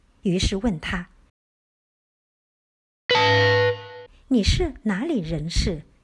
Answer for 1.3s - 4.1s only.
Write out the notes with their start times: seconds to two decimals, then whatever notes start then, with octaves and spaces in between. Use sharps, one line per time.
3.11 B4 A5